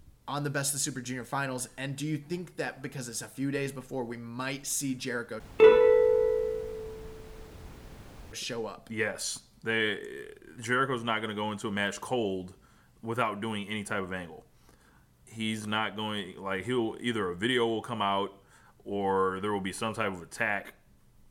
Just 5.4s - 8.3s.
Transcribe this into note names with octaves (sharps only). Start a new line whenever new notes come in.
A4 B4